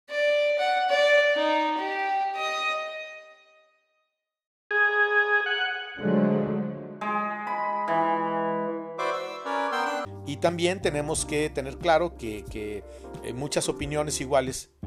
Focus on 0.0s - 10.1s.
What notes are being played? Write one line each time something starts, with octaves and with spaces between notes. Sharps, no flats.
D5
F#5
D5
D#4
G4
D#5
G#4
F#5
D3 F3 F#3 G#3 A3
G#3
B5
E3
F#4 B4 C5 D5 E5 D6
E6
C#4 A#4 B4 C#5 D5
B3 A#4 G5 C6 E6
D4 E6 F#6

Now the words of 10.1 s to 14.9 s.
Y también tenemos que tener claro que, que eh, muchas opiniones iguales,